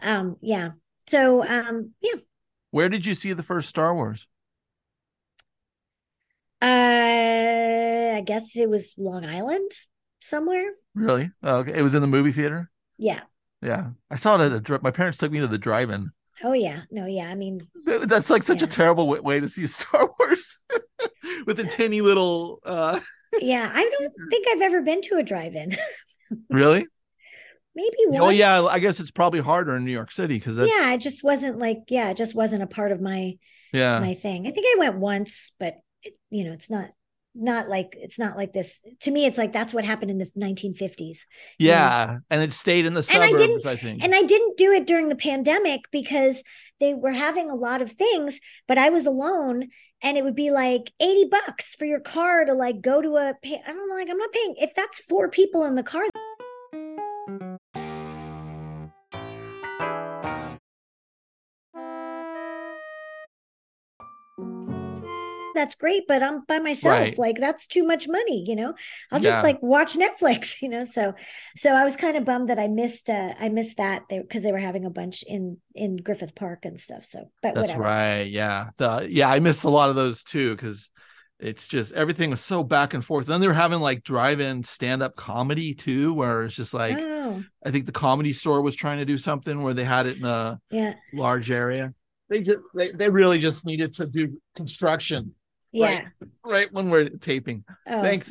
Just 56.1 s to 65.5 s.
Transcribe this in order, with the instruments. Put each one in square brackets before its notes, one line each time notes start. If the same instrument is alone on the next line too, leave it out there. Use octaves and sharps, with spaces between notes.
[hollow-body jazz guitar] A4
B4
D#4
G#4
G3
F#3
[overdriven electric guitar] D#2 A#3 [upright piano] G4
[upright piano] A1 [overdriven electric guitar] G4
[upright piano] A#5 F#6 B6
[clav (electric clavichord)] E3 E4 G#4 [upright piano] D4 G6 E7
[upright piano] D#2 [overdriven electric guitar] B2 [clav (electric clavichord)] D#3 A#4
[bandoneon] C4 [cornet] E4
[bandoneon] D#5
[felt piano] D6
F#3 A#3
[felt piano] F#2 C#3 A3 [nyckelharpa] F#4
[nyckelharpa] F4 C6 [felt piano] A4